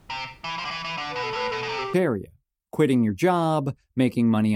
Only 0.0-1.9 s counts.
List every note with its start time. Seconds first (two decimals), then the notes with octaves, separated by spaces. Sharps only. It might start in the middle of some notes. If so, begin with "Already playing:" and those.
0.10 C3
0.44 E3
0.59 F3
0.65 D3
0.71 E3
0.85 E3
0.98 D3
1.11 B2 B4
1.23 A4
1.33 A2 B4
1.51 B2 A4
1.63 B2
1.69 C3
1.78 G4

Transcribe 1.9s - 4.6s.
area quitting your job, making money